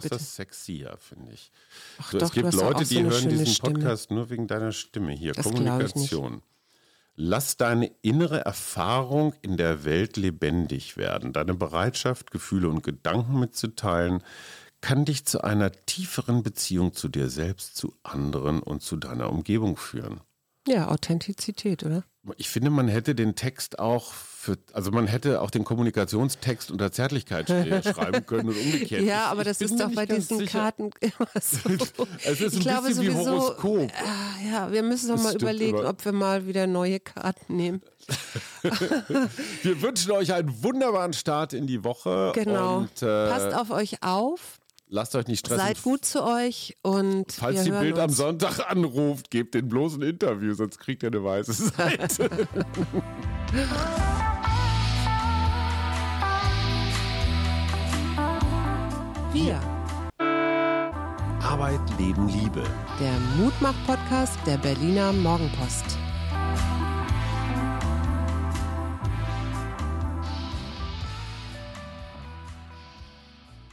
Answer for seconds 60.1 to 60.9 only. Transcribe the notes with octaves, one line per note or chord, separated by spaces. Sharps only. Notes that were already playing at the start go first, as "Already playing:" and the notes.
D3 E4